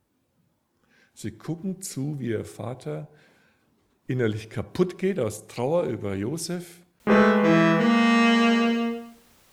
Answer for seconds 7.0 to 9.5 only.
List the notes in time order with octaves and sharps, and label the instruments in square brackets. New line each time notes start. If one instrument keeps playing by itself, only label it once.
[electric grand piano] G#3 G4 B4 [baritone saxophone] A3
[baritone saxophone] E3
A#3